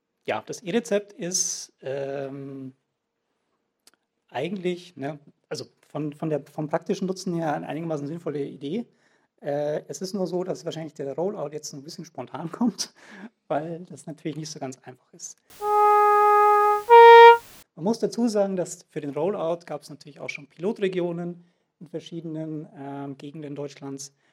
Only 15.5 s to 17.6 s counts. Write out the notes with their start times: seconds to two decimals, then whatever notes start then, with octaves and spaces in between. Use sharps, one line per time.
15.63 G#4
16.90 A#4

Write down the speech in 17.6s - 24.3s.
Man muss dazu sagen, dass für den Rollout gab es natürlich auch schon Pilotregionen in verschiedenen ähm, Gegenden Deutschlands